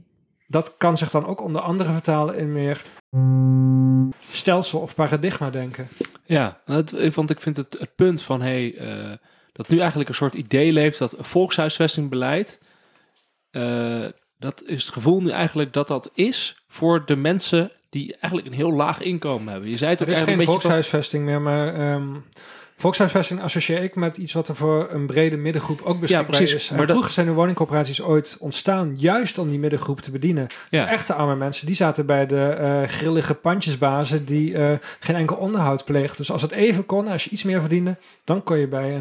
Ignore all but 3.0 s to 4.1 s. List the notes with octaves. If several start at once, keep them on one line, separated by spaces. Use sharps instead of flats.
C3